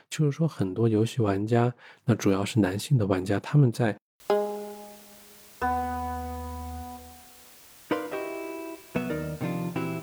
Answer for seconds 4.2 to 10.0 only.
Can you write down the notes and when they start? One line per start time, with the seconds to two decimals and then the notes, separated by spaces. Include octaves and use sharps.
4.30 G#3
5.62 D#2 B3
7.91 D#4 A#4 B4 D5 F5 C6
8.12 E4 F#4 G4 D#5 E5
8.95 C2 F#3 B3 B4 E5
9.10 D#2 D#3 D#4 A#4 D5
9.41 C3 D#3 F3 D4 F4
9.75 A#2 E3 C4 E4 F#4 G4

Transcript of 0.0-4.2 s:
就是说很多游戏玩家，那主要是男性的玩家，他们在